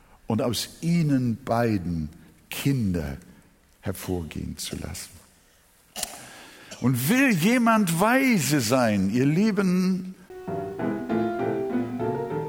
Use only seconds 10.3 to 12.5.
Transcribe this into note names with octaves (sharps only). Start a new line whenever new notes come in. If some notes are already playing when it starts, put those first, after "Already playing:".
Already playing: F#4
G2 D#3 G3
C3 E3 G#3 B3
A2 E3 A3 F4
C3 E3 A3 G4
A#2 G3 B3
C#3 F#3 A#3 A4
A#4
D#3 G3 A4